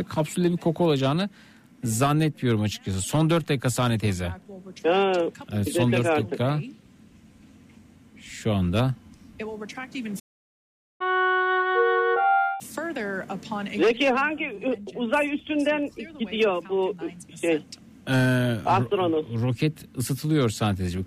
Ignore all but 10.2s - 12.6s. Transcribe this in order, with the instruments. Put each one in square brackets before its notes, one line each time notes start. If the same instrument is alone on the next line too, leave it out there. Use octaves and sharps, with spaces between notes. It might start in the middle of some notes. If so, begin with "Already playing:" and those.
[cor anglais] F#4
[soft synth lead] A#4
[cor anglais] F5 [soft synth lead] G5